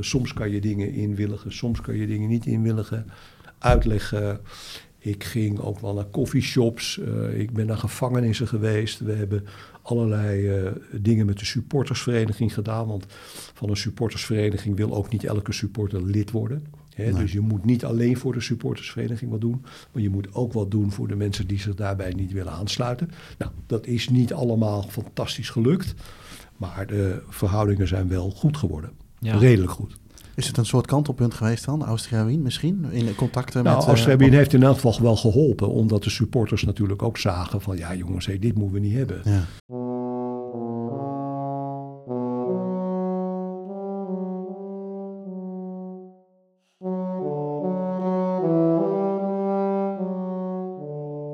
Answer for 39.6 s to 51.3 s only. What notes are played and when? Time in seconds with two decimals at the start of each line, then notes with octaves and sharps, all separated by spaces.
39.71 B2
40.50 A#2
40.89 C#3
42.08 B2
42.47 F#3
43.66 G3
44.05 F#3
44.46 G3
45.24 F#3
46.83 F#3
47.22 D3
47.61 F#3
48.00 F#3
48.41 E3
48.80 G3
49.20 G3
49.98 F#3
50.78 D3